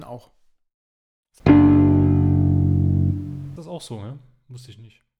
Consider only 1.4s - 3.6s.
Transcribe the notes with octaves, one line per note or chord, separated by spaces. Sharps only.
F#1 D4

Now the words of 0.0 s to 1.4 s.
auch. Ist